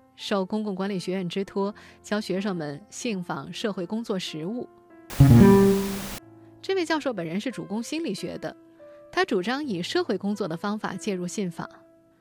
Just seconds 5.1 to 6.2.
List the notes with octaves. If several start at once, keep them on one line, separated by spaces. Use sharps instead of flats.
C#3
A#2
G3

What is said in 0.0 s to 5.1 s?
受公共管理学院之托，教学生们信访社会工作实务。